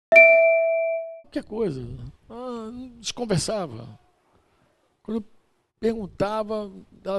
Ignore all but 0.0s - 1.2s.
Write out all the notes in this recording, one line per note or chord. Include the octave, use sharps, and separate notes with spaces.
E5 D7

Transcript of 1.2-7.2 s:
qualquer coisa, ah, desconversava. Quando eu perguntava, ela